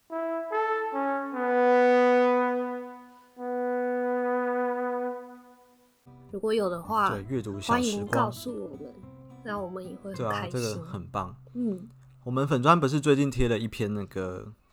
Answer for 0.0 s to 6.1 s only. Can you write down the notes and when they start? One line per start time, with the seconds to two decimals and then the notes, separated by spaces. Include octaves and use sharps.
0.11 E4
0.52 A4
0.94 C#4
1.35 B3
3.39 B3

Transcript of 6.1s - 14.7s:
如果有的话，对，阅读欢迎告诉我们，那我们也会很开心。对啊，这个很棒，嗯。我们粉砖不是最近贴了一篇那个